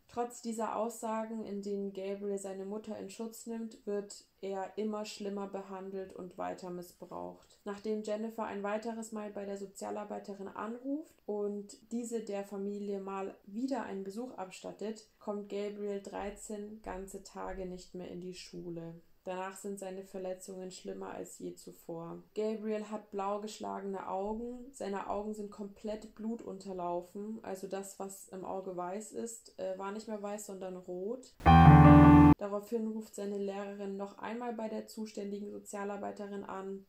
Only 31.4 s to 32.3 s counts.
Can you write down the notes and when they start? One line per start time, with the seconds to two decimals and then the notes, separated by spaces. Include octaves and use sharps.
31.46 E2 G5
31.65 D3
31.84 D4
32.04 D4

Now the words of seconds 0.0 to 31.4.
Trotz dieser Aussagen, in denen Gabriel seine Mutter in Schutz nimmt, wird er immer schlimmer behandelt und weiter missbraucht. Nachdem Jennifer ein weiteres Mal bei der Sozialarbeiterin anruft und diese der Familie mal wieder einen Besuch abstattet, kommt Gabriel 13 ganze Tage nicht mehr in die Schule. Danach sind seine Verletzungen schlimmer als je zuvor. Gabriel hat blau geschlagene Augen, seine Augen sind komplett blutunterlaufen, also das, was im Auge weiß ist, äh, war nicht mehr weiß, sondern rot.